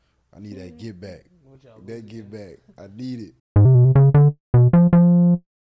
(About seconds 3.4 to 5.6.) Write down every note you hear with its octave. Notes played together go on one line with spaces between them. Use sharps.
G#2
C3
B2
C3
C#3
D3
B2
F3
F3